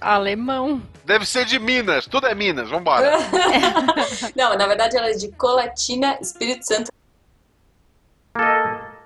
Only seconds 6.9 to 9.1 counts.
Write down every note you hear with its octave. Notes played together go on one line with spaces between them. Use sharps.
A#3 A4 D#5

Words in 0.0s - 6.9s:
Alemão. Deve ser de Minas, tudo é Minas, vambora. Não, na verdade ela é de Colatina, Espírito Santo.